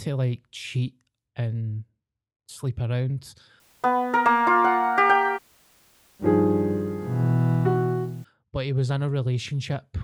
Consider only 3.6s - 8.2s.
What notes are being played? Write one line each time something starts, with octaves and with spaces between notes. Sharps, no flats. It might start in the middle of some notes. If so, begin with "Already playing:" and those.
B3
A#4
A#3
F4
F#5
G4
G5
G2 D#3 F3 G#4
B2 E3
F#4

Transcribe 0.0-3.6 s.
to like cheat and sleep around.